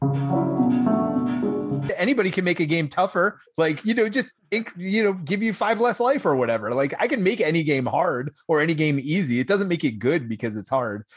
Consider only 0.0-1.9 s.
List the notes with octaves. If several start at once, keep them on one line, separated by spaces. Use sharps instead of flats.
C#3
F#3 C#4 E4
B2
A3 D4 F#4
B2
G#3 D4 F#4
C#3